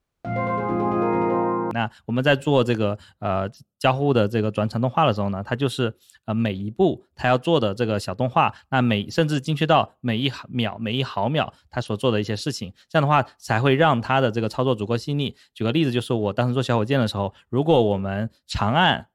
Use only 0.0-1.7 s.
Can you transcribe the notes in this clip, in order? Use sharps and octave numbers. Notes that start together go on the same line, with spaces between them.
A#2 F3 G#3 C4 F5
C5
C5
G#4
F3 G#3 C4 D#4 F4
G#4
F4
A#4
F3 C4 D#4 C5
A#4
C5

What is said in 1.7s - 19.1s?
那我们在做这个呃交互的这个转场动画的时候呢，它就是呃每一步它要做的这个小动画，那每甚至精确到每一秒每一毫秒它所做的一些事情，这样的话才会让它的这个操作足够细腻。举个例子，就是我当时做小火箭的时候，如果我们长按。